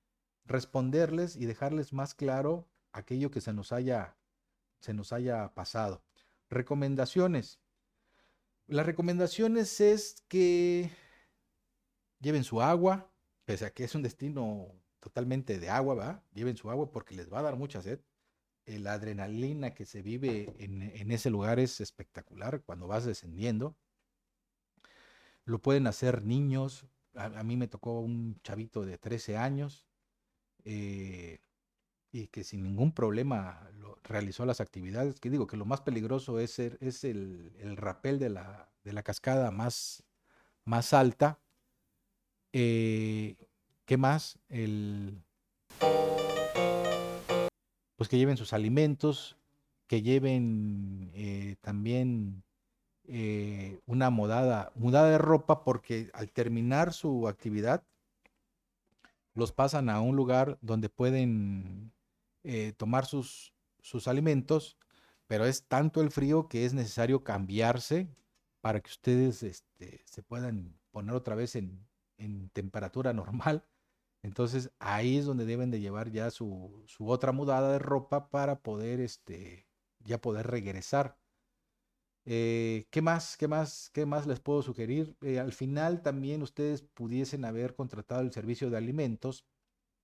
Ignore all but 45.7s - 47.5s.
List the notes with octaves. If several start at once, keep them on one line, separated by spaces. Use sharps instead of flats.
G2 D#3 D5
D5
D5
D#5
A#2 F3 C#5
D#5
D5
A#2 F3 D5